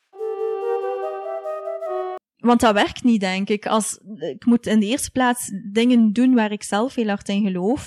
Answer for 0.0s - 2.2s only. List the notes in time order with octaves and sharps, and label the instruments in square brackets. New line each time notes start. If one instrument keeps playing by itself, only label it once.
[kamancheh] G4 [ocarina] A4
[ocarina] A4
A#4
B4
D#5
E5
D#5
E5
E5
[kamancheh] F#4 [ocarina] D#5